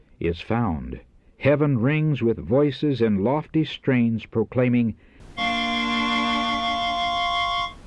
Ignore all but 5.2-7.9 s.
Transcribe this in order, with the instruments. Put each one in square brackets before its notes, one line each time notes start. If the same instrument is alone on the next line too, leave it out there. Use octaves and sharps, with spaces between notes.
[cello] A#3 D4 [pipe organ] F5 C6 C#6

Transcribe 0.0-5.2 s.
is found. Heaven rings with voices in lofty strains proclaiming,